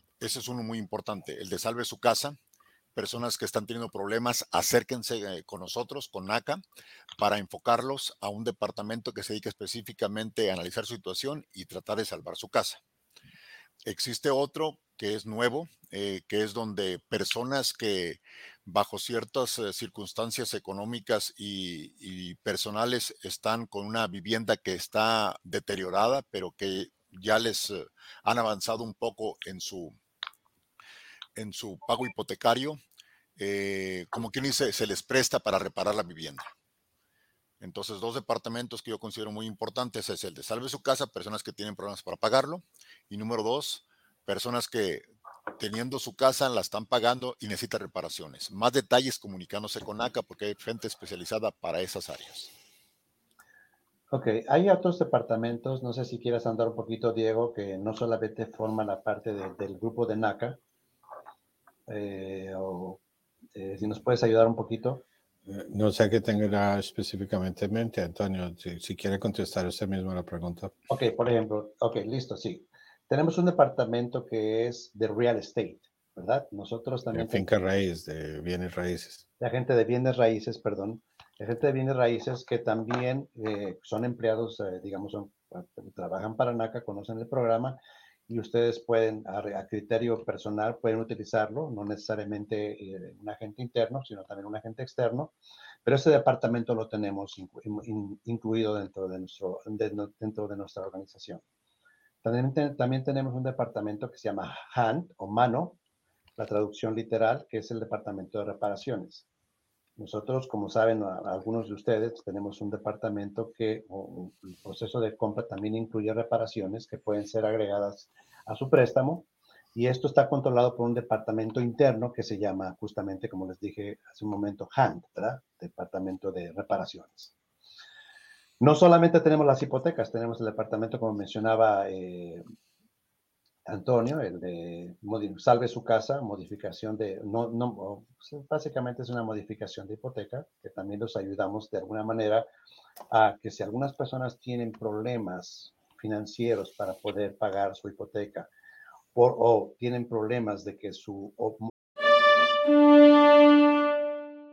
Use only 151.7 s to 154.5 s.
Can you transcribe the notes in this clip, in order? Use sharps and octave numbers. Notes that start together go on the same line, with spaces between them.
D5
D4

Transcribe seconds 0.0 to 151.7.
ese es uno muy importante, el de salve su casa personas que están teniendo problemas, acérquense eh, con nosotros, con NACA, para enfocarlos a un departamento que se dedique específicamente a analizar su situación y tratar de salvar su casa. Existe otro que es nuevo, eh, que es donde personas que bajo ciertas eh, circunstancias económicas y, personales están con una vivienda que está deteriorada, pero que ya les han avanzado un poco en su, en su pago hipotecario, eh, como quien dice, se les presta para reparar la vivienda. Entonces, dos departamentos que yo considero muy importantes es el de salve su casa, personas que tienen problemas para pagarlo, y número dos, personas que teniendo su casa la están pagando y necesitan reparaciones. Más detalles comunicándose con ACA porque hay gente especializada para esas áreas. Ok, hay otros departamentos, no sé si quieras andar un poquito, Diego, que no solamente forman la parte del grupo de NACA, eh, o eh, si nos puedes ayudar un poquito. Eh, no sé qué tenga específicamente en mente, Antonio, si, quiere contestar usted mismo la pregunta. Ok, por ejemplo, ok, listo, sí. Tenemos un departamento que es de real estate, ¿verdad? Nosotros también... De finca raíz, de bienes raíces. La gente de bienes raíces, perdón. La gente de bienes raíces que también son empleados, digamos, trabajan para NACA, conocen el programa y ustedes pueden, a, criterio personal, pueden utilizarlo, no necesariamente eh, un agente interno, sino también un agente externo, pero ese departamento lo tenemos incluido dentro de, nuestro, dentro de nuestra organización. También, tenemos un departamento que se llama HAND o mano, la traducción literal, que es el departamento de reparaciones. Nosotros, como saben algunos de ustedes, tenemos un departamento que el proceso de compra también incluye reparaciones que pueden ser agregadas a su préstamo y esto está controlado por un departamento interno que se llama justamente, como les dije hace un momento, HAND, ¿verdad? Departamento de reparaciones. No solamente tenemos las hipotecas, tenemos el departamento, como mencionaba eh, Antonio, el de salve su casa, modificación de, no, no, básicamente es una modificación de hipoteca, que también los ayudamos de alguna manera a que si algunas personas tienen problemas financieros para poder pagar su hipoteca, o tienen problemas de que su,